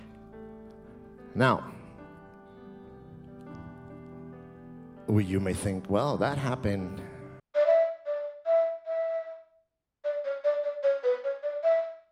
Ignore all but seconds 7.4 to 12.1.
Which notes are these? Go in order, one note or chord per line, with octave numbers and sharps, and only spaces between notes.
D5
E5
D5
E5
E5
D5
C#5
D5
D5
C#5
B4
C#5
D5
E5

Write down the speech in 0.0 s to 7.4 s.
Now, you may think, well, that happened